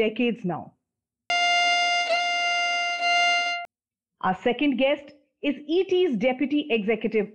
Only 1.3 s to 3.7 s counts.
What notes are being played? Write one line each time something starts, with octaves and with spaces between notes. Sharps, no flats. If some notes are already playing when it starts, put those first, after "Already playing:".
Already playing: F5
F5
F5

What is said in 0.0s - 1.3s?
decades now.